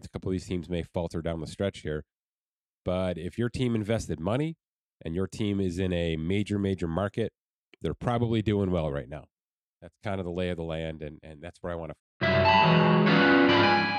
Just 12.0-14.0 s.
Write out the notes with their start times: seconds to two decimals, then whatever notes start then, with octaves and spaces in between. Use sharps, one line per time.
12.21 C2 F#2 E4 E5
12.45 A5 B5
12.62 E3 F#3 G#3
13.06 B3 C#4 D4 F4 B4 C#5
13.48 G#2 D3 F3 D5 B5
13.63 G#5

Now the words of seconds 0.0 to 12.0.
A couple of these teams may falter down the stretch here. But if your team invested money and your team is in a major, major market, they're probably doing well right now. That's kind of the lay of the land, and and that's where I want to